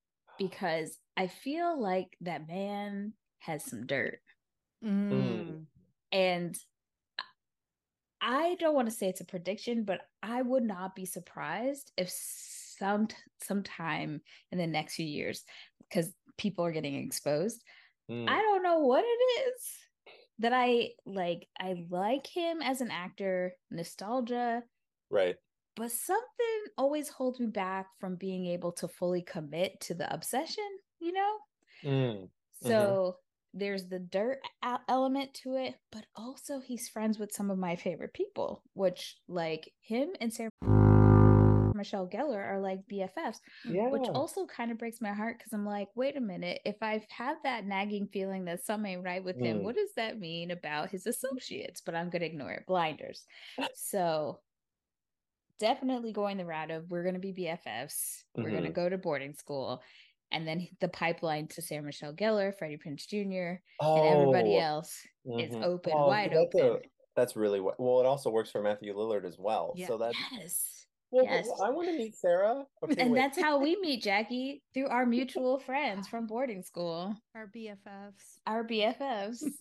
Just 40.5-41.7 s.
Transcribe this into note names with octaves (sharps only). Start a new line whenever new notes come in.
G#1